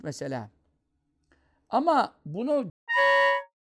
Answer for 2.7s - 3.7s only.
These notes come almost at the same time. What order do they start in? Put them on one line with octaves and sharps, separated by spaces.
A#5 B5 C#5